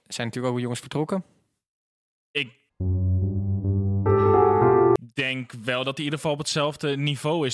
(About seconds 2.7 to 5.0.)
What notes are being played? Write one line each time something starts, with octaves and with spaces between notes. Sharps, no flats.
F#2
G2
G2
G#2 G4 A4
A4
F#4 G#4
B2 F4 G4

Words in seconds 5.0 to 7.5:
denk wel dat hij in ieder geval op hetzelfde niveau is.